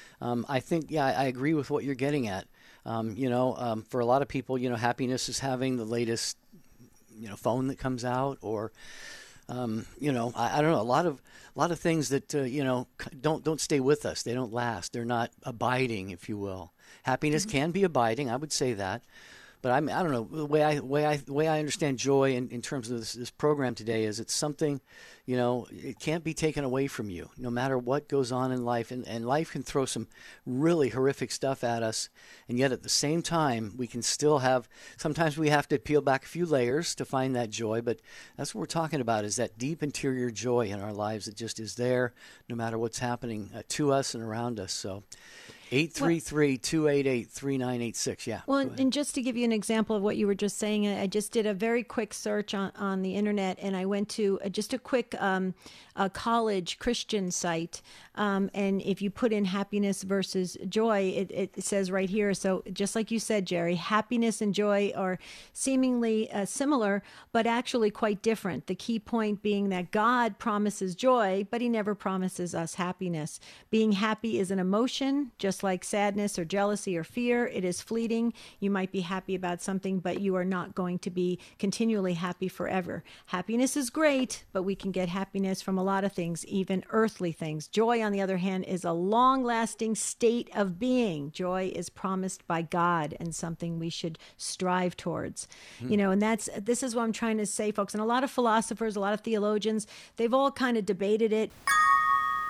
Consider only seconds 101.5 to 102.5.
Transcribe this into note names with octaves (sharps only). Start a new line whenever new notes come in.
C#6 D#6 G#6 A#6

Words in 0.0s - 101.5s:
um, I think yeah, I agree with what you're getting at. Um, you know, um, for a lot of people, you know, happiness is having the latest you know phone that comes out or um, you know I, I, don't know a lot of a lot of things that uh, you know don't don't stay with us they don't last they're not abiding if you will happiness mm-hmm. can be abiding i would say that but I'm, I don't know the way I way I way I understand joy in, in terms of this, this program today is it's something, you know, it can't be taken away from you, no matter what goes on in life, and, and life can throw some really horrific stuff at us, and yet at the same time we can still have. Sometimes we have to peel back a few layers to find that joy, but that's what we're talking about is that deep interior joy in our lives that just is there, no matter what's happening uh, to us and around us. So. 833 288 3986. Yeah. Well, and just to give you an example of what you were just saying, I just did a very quick search on, on the internet and I went to a, just a quick um, a college Christian site. Um, and if you put in happiness versus joy, it, it says right here. So, just like you said, Jerry, happiness and joy are seemingly uh, similar, but actually quite different. The key point being that God promises joy, but he never promises us happiness. Being happy is an emotion, just like sadness or jealousy or fear. It is fleeting. You might be happy about something, but you are not going to be continually happy forever. Happiness is great, but we can get happiness from a lot of things, even earthly things. Joy, on the other hand, is a long lasting state of being. Joy is promised by God and something we should strive towards. Hmm. You know, and that's this is what I'm trying to say, folks. And a lot of philosophers, a lot of theologians, they've all kind of debated it